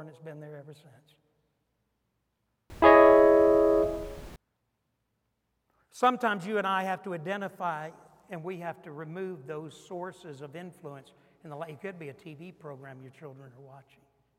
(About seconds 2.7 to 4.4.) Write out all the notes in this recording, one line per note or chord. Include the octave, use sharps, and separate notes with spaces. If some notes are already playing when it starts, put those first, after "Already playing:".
E4 G#4 C#5 D#5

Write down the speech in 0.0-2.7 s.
and it's been there ever since.